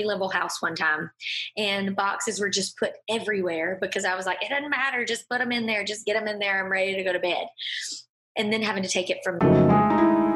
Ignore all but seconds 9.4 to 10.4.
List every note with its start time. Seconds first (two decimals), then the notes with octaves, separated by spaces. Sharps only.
9.41 F2 C#3 F#3 A3 A#3 D#4 A4
9.69 G#3 G#4
9.90 D#4
9.98 E4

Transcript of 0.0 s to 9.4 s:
level house one time and boxes were just put everywhere because I was like, it doesn't matter, just put them in there, just get them in there. I'm ready to go to bed. And then having to take it from